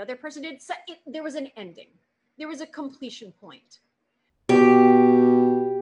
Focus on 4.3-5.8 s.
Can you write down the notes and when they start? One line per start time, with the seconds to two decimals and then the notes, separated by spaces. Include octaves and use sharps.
4.49 B2 G4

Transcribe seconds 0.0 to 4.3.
other person did. So it, there was an ending, there was a completion point.